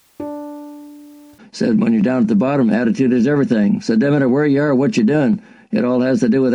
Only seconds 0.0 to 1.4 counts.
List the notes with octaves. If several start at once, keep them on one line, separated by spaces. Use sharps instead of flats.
D4